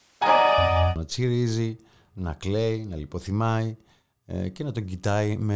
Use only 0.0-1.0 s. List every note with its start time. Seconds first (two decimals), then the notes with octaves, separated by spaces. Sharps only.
0.21 D5 D#5 F#5 G#5 A#5
0.58 F2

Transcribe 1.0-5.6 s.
να τσιρίζει, να κλαίει, να λιποθυμάει και να τον κοιτάει με